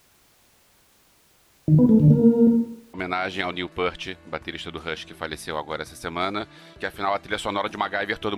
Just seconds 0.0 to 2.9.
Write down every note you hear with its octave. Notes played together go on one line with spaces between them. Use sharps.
D#3
B3
A3
D3
A#3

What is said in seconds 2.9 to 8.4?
homenagem ao Neil Peart, baterista do Rush, que faleceu agora essa semana, que afinal a trilha sonora de MacGyver todo